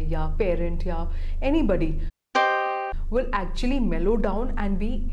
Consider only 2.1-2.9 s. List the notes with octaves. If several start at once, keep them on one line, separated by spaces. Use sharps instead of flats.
G4 C5 D#5 D6